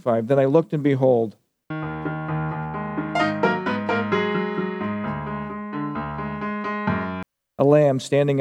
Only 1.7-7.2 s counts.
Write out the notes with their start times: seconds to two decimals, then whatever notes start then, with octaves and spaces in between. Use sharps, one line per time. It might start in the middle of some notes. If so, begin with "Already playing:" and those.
Already playing: D#3
1.82 D#2
2.05 D#3
2.28 D#2
2.51 D#2
2.74 G#3
2.97 D#3
3.15 F5
3.19 G#2 D#4 D#5
3.43 F#3 A#3 A#4
3.66 G#2 B3 B4
3.89 G#2 A#3 A#4
4.12 F#3 G#3 G#4
4.35 F#3
4.57 F#3
4.80 G#2
5.04 D2
5.26 G#3
5.50 G#3
5.73 D3
5.95 D2
6.18 G#3
6.41 G#3
6.64 G#3
6.87 F#2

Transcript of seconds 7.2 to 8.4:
a lamb standing